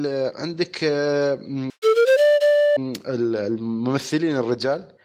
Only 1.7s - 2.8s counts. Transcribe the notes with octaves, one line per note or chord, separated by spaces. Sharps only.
A4
A#4
C5
D5
D5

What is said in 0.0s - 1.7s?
عندك آه،